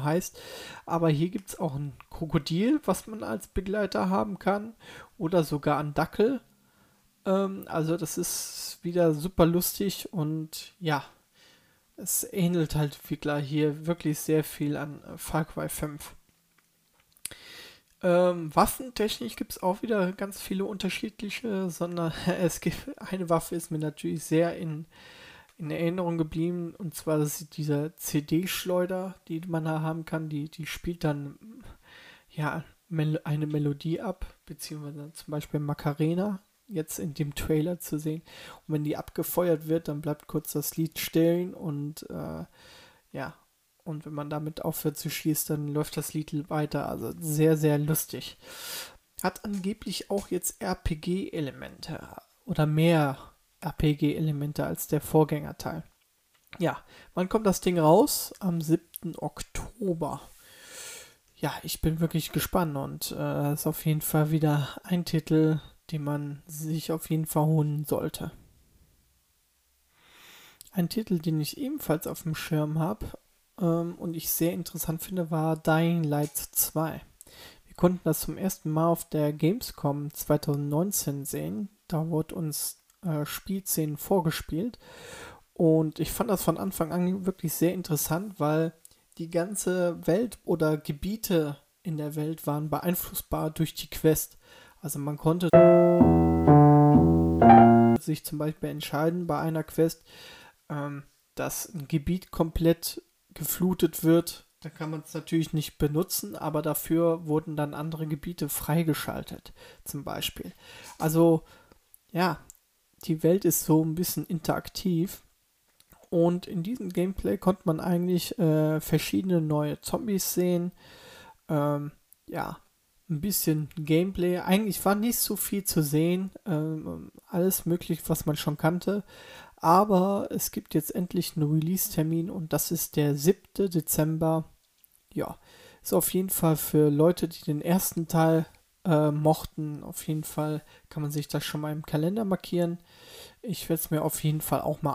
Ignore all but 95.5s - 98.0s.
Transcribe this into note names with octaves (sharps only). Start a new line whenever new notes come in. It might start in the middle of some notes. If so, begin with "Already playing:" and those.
F3 E5
E2
D3
E2
A#2 F5
G5
F5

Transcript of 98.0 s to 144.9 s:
sich zum Beispiel entscheiden bei einer Quest, ähm, dass ein Gebiet komplett geflutet wird. Da kann man es natürlich nicht benutzen, aber dafür wurden dann andere Gebiete freigeschaltet, zum Beispiel. Also ja, die Welt ist so ein bisschen interaktiv und in diesem Gameplay konnte man eigentlich äh, verschiedene neue Zombies sehen. Ähm, ja, ein bisschen Gameplay. Eigentlich war nicht so viel zu sehen. Ähm, alles möglich, was man schon kannte. Aber es gibt jetzt endlich einen Release-Termin und das ist der 7. Dezember. Ja, ist auf jeden Fall für Leute, die den ersten Teil äh, mochten. Auf jeden Fall kann man sich das schon mal im Kalender markieren. Ich werde es mir auf jeden Fall auch mal